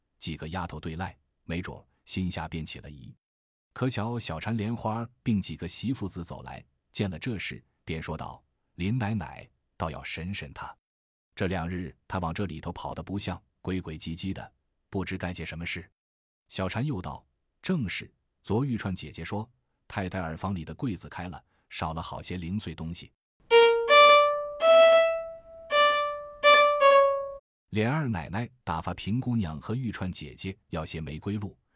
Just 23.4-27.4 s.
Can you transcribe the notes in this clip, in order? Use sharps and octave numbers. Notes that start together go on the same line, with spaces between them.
A#4
D5
E5
D5
D5
C#5